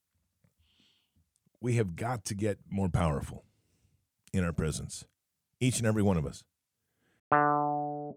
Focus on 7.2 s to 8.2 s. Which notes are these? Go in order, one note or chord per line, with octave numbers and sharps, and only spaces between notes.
D3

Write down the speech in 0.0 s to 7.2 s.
We have got to get more powerful in our presence, each and every one of us.